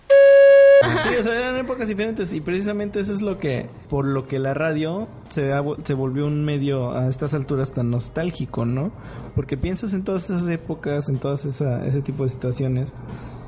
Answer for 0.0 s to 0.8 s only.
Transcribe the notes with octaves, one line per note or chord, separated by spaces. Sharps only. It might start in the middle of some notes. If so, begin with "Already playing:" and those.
C#5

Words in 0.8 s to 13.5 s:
Sí, o sea, eran épocas diferentes y precisamente eso es lo que, por lo que la radio se, ha se volvió un medio a estas alturas tan nostálgico, ¿no? Porque piensas en todas esas épocas, en todas esa, ese tipo de situaciones.